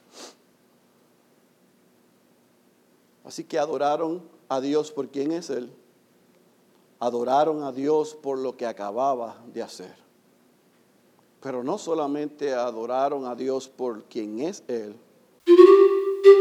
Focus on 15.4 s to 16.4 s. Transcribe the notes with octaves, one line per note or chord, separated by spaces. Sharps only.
F4
F#4
G4
G4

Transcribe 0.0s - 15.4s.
Así que adoraron a Dios por quien es Él, adoraron a Dios por lo que acababa de hacer. Pero no solamente adoraron a Dios por quien es Él,